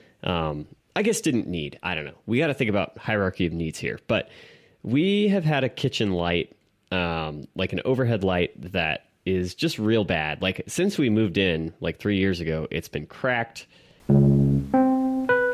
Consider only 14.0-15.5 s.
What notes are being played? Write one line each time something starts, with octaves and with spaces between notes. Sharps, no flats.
C#2
C4
B4